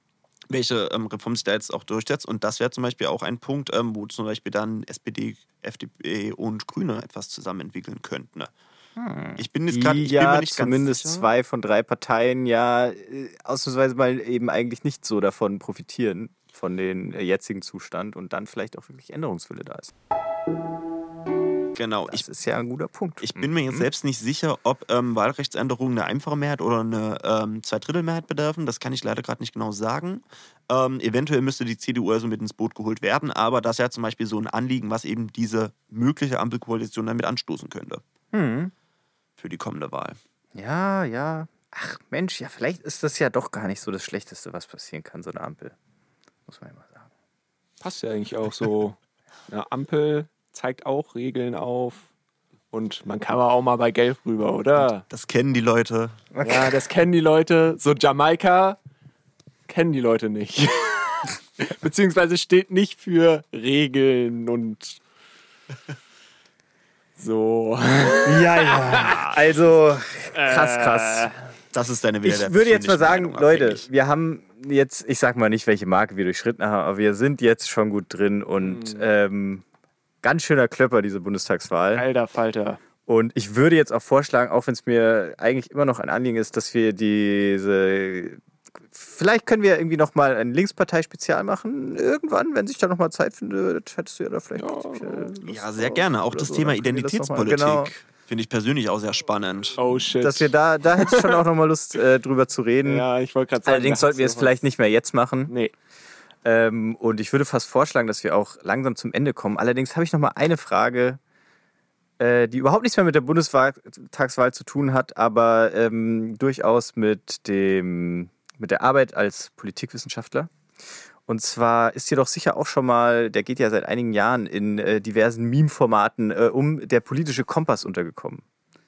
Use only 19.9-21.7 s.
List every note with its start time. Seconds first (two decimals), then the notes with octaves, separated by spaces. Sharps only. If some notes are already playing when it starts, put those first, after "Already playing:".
20.11 E5 G#5
20.47 E3
21.26 D4 F#4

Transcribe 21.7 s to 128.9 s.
Genau, Das ich- ist ja ein guter Punkt. Ich bin mir jetzt selbst nicht sicher, ob ähm, Wahlrechtsänderungen eine einfache Mehrheit oder eine ähm, Zweidrittelmehrheit bedürfen. Das kann ich leider gerade nicht genau sagen. Ähm, eventuell müsste die CDU also mit ins Boot geholt werden, aber das ist ja zum Beispiel so ein Anliegen, was eben diese mögliche Ampelkoalition damit anstoßen könnte. Hm. Für die kommende Wahl. Ja, ja. Ach Mensch, ja, vielleicht ist das ja doch gar nicht so das Schlechteste, was passieren kann, so eine Ampel. Muss man ja mal. Passt ja eigentlich auch so. Eine Ampel zeigt auch Regeln auf. Und man kann auch mal bei Gelb rüber, oder? Das kennen die Leute. Ja, das kennen die Leute. So Jamaika kennen die Leute nicht. Beziehungsweise steht nicht für Regeln und so. Ja, ja. Also, krass, krass. Das ist deine Wähler Ich würde jetzt mal sagen, Leute, wir haben jetzt, ich sag mal nicht, welche Marke wir durchschritten haben, aber wir sind jetzt schon gut drin und ähm, ganz schöner Klöpper, diese Bundestagswahl. Alter Falter. Und ich würde jetzt auch vorschlagen, auch wenn es mir eigentlich immer noch ein Anliegen ist, dass wir diese. Vielleicht können wir irgendwie nochmal ein Linkspartei-Spezial machen. Irgendwann, wenn sich da nochmal Zeit findet, hättest du ja da vielleicht. Lust Ja, sehr gerne. Auch das so, Thema können wir das Identitätspolitik Genau, finde ich persönlich auch sehr spannend. Oh shit. dass wir da, da hätte ich schon auch nochmal Lust, äh, drüber zu reden. ja, ich wollte gerade sagen. Allerdings sollten wir es vielleicht nicht mehr jetzt machen. Nee. Ähm, und ich würde fast vorschlagen, dass wir auch langsam zum Ende kommen. Allerdings habe ich noch mal eine Frage, äh, die überhaupt nichts mehr mit der Bundestagswahl zu tun hat, aber ähm, durchaus mit, dem, mit der Arbeit als Politikwissenschaftler. Und zwar ist dir doch sicher auch schon mal, der geht ja seit einigen Jahren in äh, diversen Meme-Formaten äh, um, der politische Kompass untergekommen.